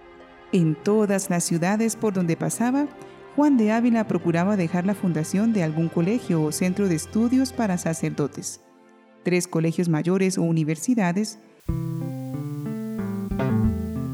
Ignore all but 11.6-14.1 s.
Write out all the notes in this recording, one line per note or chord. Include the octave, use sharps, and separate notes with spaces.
C3 E3
C4
D3
A3
A2 G3
A2 G3
C3
A2
E2 A3
C3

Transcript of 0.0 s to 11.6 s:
En todas las ciudades por donde pasaba, Juan de Ávila procuraba dejar la fundación de algún colegio o centro de estudios para sacerdotes, tres colegios mayores o universidades